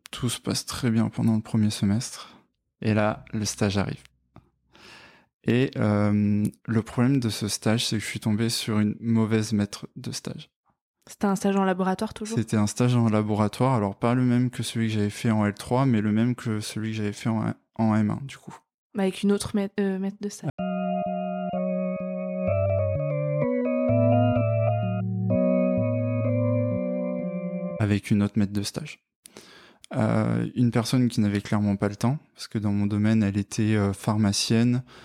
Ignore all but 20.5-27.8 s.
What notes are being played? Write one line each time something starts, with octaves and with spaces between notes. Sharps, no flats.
F#3 D#5 F5
F#3
F#3 C#5 D#5
F#3
G2 D5 E5
E5
C#5 D#5
D3 D#5
C5 D5
B3 B4 C#5
C#5 D#5
A2 D5 E5
D#5 F5
A2 D5 E5
D#5 F5
F#3
B3 C#5 D#5
A2
B3 C5 D5
F#3
F3